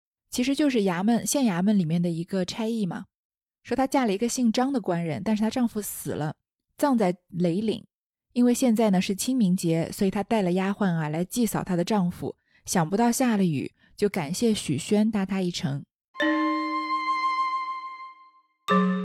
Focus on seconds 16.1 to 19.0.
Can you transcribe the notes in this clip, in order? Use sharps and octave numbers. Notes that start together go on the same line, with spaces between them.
D#4 D5 C6
F#3 G#4 D6